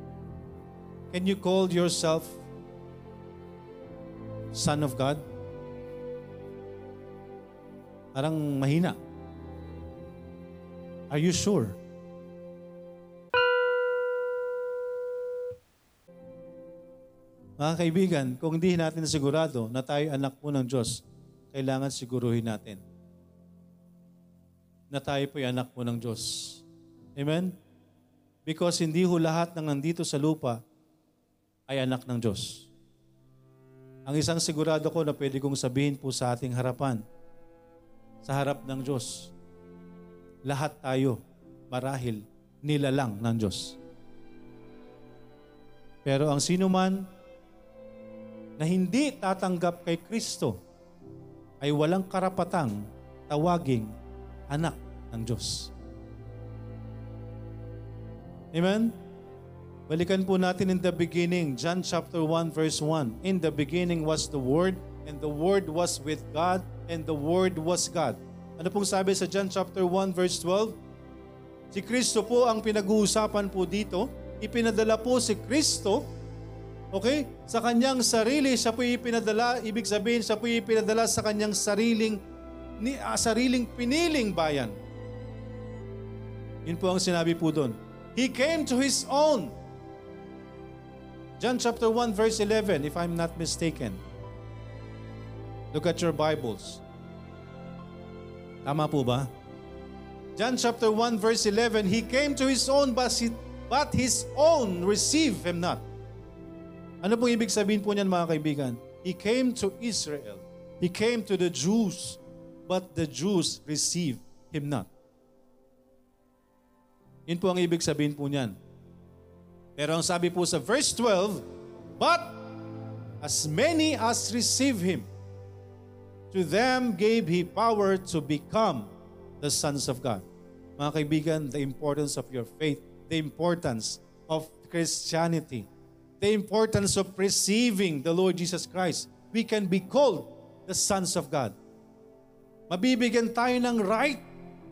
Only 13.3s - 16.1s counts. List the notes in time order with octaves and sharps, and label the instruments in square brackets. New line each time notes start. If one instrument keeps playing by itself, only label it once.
[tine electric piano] B4 F6